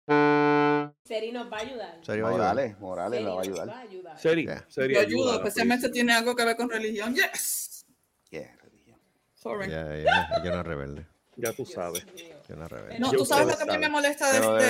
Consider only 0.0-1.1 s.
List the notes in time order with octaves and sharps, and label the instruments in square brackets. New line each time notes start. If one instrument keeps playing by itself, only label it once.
[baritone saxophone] D3